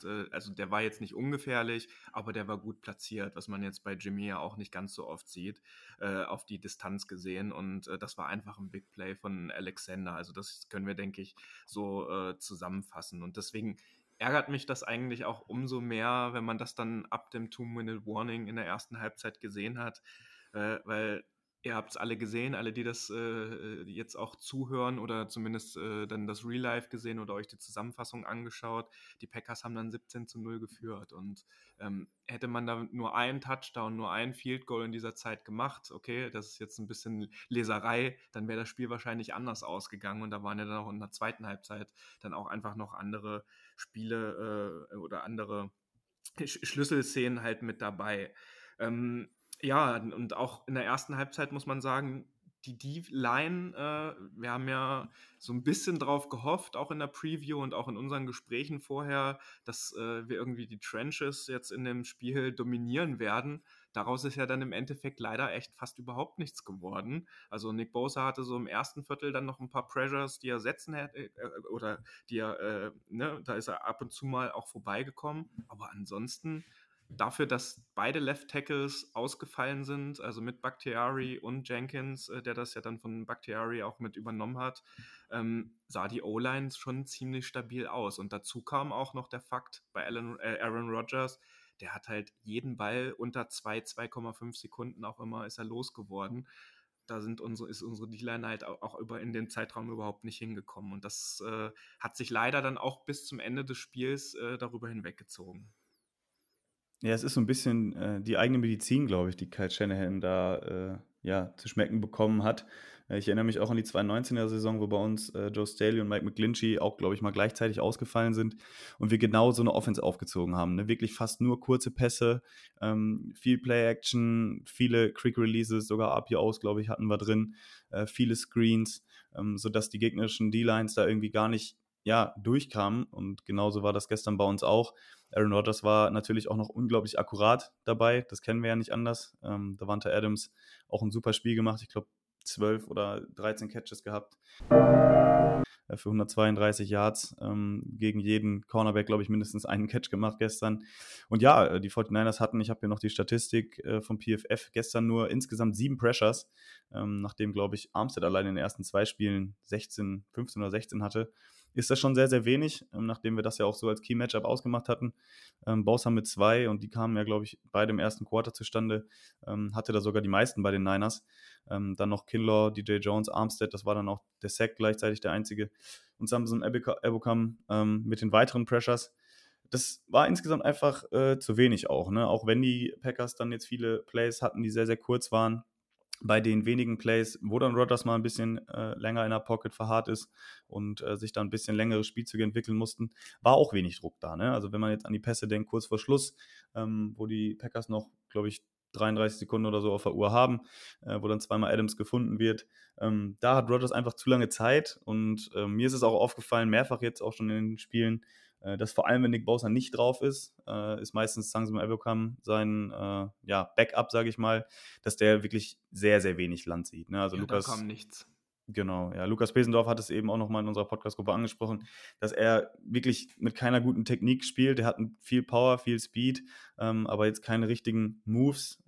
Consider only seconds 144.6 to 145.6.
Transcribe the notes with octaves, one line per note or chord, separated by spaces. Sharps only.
C2 C3 D#3 D5
D#5
F5
D#5
C3 D#3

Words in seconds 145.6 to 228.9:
äh, für 132 Yards. Ähm, gegen jeden Cornerback, glaube ich, mindestens einen Catch gemacht gestern. Und ja, äh, die 49ers hatten, ich habe hier noch die Statistik äh, vom PFF, gestern nur insgesamt sieben Pressures, ähm, nachdem, glaube ich, Armstead allein in den ersten zwei Spielen 16, 15 oder 16 hatte ist das schon sehr, sehr wenig, ähm, nachdem wir das ja auch so als Key-Matchup ausgemacht hatten. Ähm, Bowser mit zwei und die kamen ja, glaube ich, beide im ersten Quarter zustande. Ähm, hatte da sogar die meisten bei den Niners. Ähm, dann noch Kinlaw, DJ Jones, Armstead, das war dann auch der Sack gleichzeitig der einzige. Und Samson Ebukam ähm, mit den weiteren Pressures. Das war insgesamt einfach äh, zu wenig auch, ne? Auch wenn die Packers dann jetzt viele Plays hatten, die sehr, sehr kurz waren, bei den wenigen Plays, wo dann Rodgers mal ein bisschen äh, länger in der Pocket verharrt ist und äh, sich dann ein bisschen längere Spielzüge entwickeln mussten, war auch wenig Druck da. Ne? Also wenn man jetzt an die Pässe denkt, kurz vor Schluss, ähm, wo die Packers noch, glaube ich, 33 Sekunden oder so auf der Uhr haben, äh, wo dann zweimal Adams gefunden wird. Ähm, da hat Rodgers einfach zu lange Zeit und äh, mir ist es auch aufgefallen, mehrfach jetzt auch schon in den Spielen, äh, dass vor allem, wenn Nick Bosa nicht drauf ist, äh, ist meistens Sangsum Ebokam sein äh, ja, Backup, sage ich mal, dass der wirklich sehr, sehr wenig Land sieht. Ne? Also ja, Lukas. Da kam nichts. Genau, ja. Lukas Pesendorf hat es eben auch nochmal in unserer Podcast-Gruppe angesprochen, dass er wirklich mit keiner guten Technik spielt. Er hat viel Power, viel Speed, ähm, aber jetzt keine richtigen Moves.